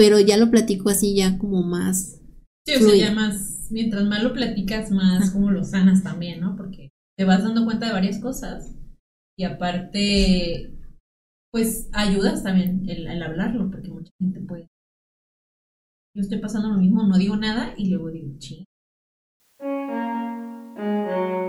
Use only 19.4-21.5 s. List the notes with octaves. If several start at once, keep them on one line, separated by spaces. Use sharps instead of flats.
C#4
A#3
G#3
F#3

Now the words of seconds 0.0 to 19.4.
pero ya lo platico así ya como más. Sí, o sea, ya más, mientras más lo platicas, más como lo sanas también, ¿no? Porque te vas dando cuenta de varias cosas y aparte, pues ayudas también el, hablarlo, porque mucha gente puede. Yo estoy pasando lo mismo, no digo nada y luego digo, ching,